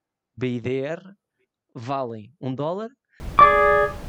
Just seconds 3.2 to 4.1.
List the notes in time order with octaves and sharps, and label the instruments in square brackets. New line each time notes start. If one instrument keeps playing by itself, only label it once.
[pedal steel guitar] G#4 D5 D6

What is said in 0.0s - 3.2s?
BIDR valem um dólar,